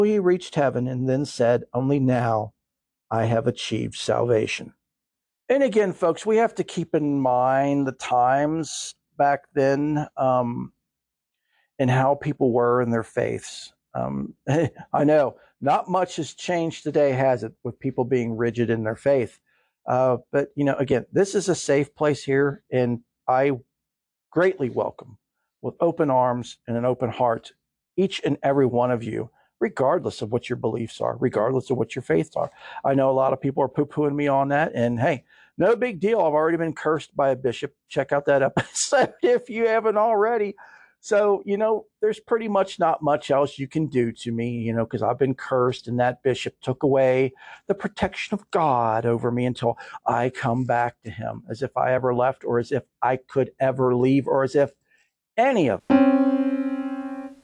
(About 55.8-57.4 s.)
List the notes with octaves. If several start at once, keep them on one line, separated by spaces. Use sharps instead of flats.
C4 C#4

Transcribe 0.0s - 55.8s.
he reached heaven, and then said, Only now I have achieved salvation. And again, folks, we have to keep in mind the times back then um, and how people were in their faiths. Um, I know not much has changed today, has it, with people being rigid in their faith? Uh, but, you know, again, this is a safe place here, and I greatly welcome with open arms and an open heart each and every one of you regardless of what your beliefs are, regardless of what your faiths are. I know a lot of people are poo pooing me on that. And hey, no big deal. I've already been cursed by a bishop. Check out that episode if you haven't already. So, you know, there's pretty much not much else you can do to me, you know, because I've been cursed and that bishop took away the protection of God over me until I come back to him as if I ever left or as if I could ever leave or as if any of